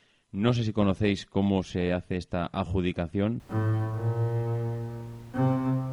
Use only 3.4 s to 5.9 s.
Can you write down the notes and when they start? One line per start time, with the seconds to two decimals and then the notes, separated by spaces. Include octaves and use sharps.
3.49 A2
3.95 A#2
5.34 C3